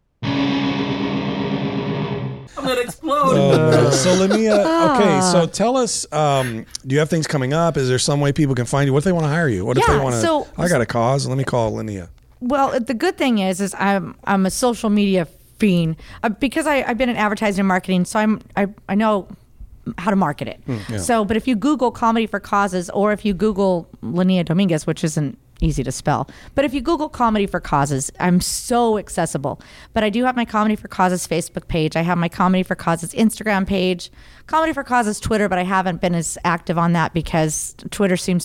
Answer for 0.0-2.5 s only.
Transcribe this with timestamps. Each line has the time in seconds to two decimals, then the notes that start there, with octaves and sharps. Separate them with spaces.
0.23 C2 C#3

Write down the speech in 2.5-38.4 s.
I'm gonna explode. Oh, man. so Linnea, okay, so tell us, um, do you have things coming up? Is there some way people can find you? What if they want to hire you? What if Yeah, they want to? so- I got a cause. Let me call Linnea. Well, the good thing is, is I'm I'm a social media fiend uh, because I, I've been in advertising and marketing, so I'm I, I know how to market it. yeah. So, but if you Google comedy for causes, or if you Google Linnea Dominguez, which isn't easy to spell, but if you Google comedy for causes, I'm so accessible. But I do have my comedy for causes Facebook page. I have my comedy for causes Instagram page, comedy for causes Twitter, but I haven't been as active on that because Twitter seems